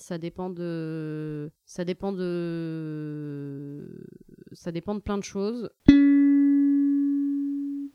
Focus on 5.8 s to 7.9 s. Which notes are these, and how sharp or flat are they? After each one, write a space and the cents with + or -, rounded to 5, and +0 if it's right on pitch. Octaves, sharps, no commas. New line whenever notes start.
C#4 +30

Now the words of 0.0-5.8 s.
Ça dépend de, ça dépend de, ça dépend de plein de choses.